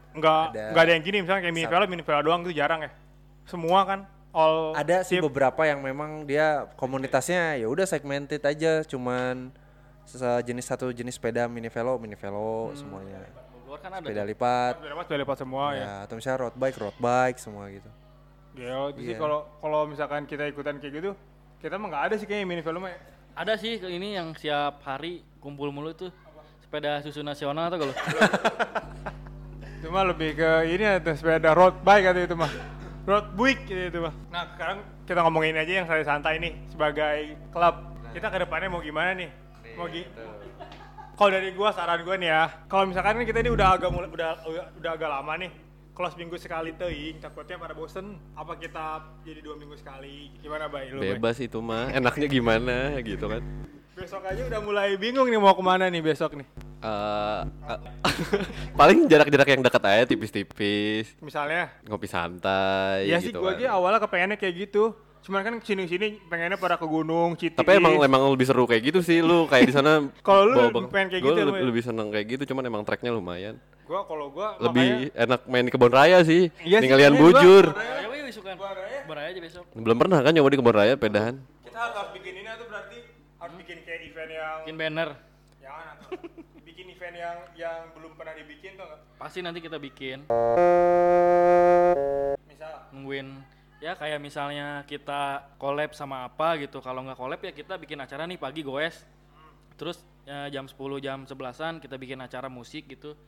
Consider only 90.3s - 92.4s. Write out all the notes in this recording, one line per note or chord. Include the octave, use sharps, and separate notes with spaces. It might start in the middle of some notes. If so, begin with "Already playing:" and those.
Already playing: A#2
F3
C#3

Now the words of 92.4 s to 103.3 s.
misal Nungguin ya kayak misalnya kita collab sama apa gitu. Kalau nggak collab ya kita bikin acara nih pagi goes. Terus ya, jam 10 jam 11-an kita bikin acara musik gitu